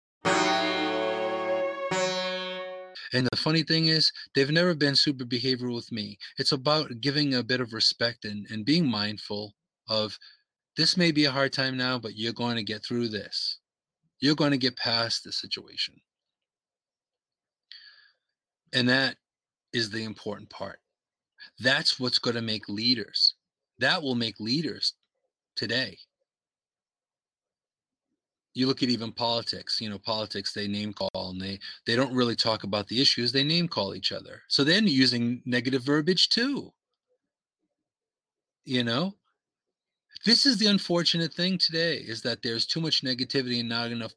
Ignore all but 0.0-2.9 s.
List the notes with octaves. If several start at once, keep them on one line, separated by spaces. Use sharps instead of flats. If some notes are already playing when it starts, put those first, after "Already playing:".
A2 F#3 D#4 G4
C#5
F#3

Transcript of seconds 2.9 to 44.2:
And the funny thing is they've never been super behavioral with me. It's about giving a bit of respect and, and being mindful of this may be a hard time now but you're going to get through this. You're going to get past the situation. And that is the important part. That's what's going to make leaders that will make leaders today you look at even politics you know politics they name call and they they don't really talk about the issues they name call each other. So then using negative verbiage too. You know? This is the unfortunate thing today is that there's too much negativity and not enough